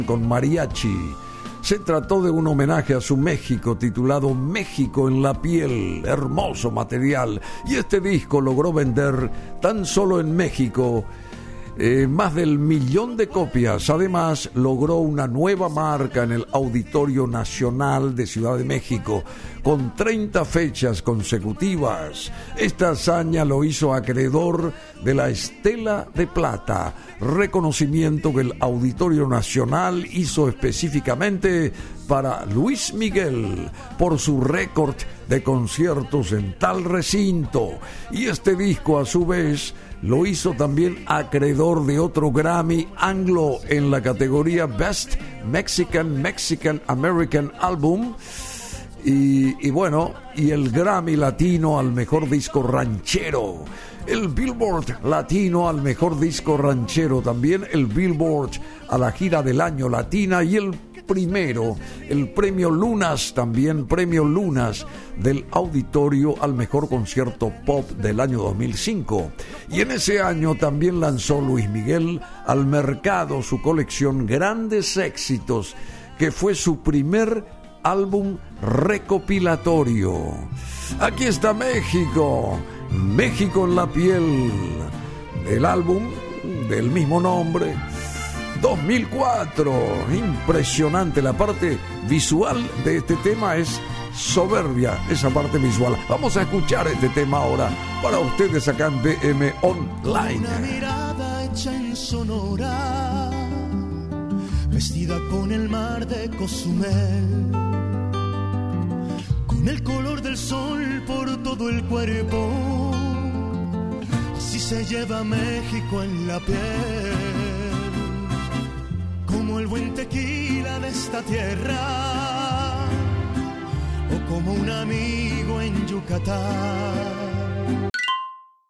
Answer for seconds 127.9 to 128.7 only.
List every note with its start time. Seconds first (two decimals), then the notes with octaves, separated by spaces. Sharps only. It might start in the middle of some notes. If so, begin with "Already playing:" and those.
127.94 F#6
127.99 B6
128.03 F7
128.08 C6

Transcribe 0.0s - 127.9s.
con mariachi. Se trató de un homenaje a su México titulado México en la piel, hermoso material. Y este disco logró vender tan solo en México eh, más del millón de copias. Además, logró una nueva marca en el Auditorio Nacional de Ciudad de México, con 30 fechas consecutivas. Esta hazaña lo hizo acreedor de la Estela de Plata, reconocimiento que el Auditorio Nacional hizo específicamente para Luis Miguel por su récord de conciertos en tal recinto. Y este disco, a su vez, lo hizo también acreedor de otro Grammy anglo en la categoría Best Mexican Mexican American Album. Y, bueno, y el Grammy Latino al mejor disco ranchero. El Billboard Latino al mejor disco ranchero. También el Billboard a la gira del año latina y el primero el premio Lunas, también premio Lunas del auditorio al mejor concierto pop del año 2005. Y en ese año también lanzó Luis Miguel al mercado su colección Grandes Éxitos, que fue su primer álbum recopilatorio. Aquí está México, México en la piel, el álbum del mismo nombre 2004. Impresionante la parte visual de este tema es soberbia esa parte visual. Vamos a escuchar este tema ahora para ustedes acá en BM Online. Una mirada hecha en Sonora, vestida con el mar de Cozumel, con el color del sol por todo el cuerpo. Así se lleva México en la piel como el buen tequila de esta tierra o como un amigo en Yucatán.